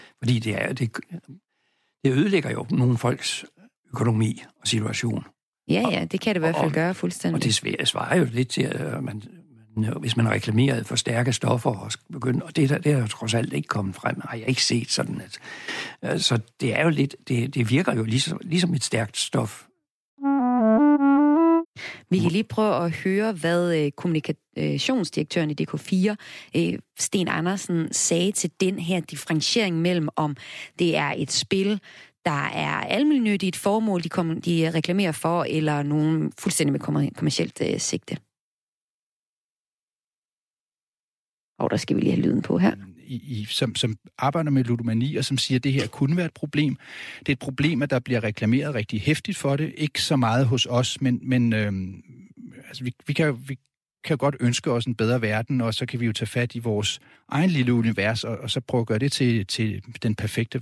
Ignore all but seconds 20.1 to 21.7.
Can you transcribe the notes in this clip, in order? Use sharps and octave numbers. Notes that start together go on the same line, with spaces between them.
C#4
B3
A3
D4
C#4
D4
E4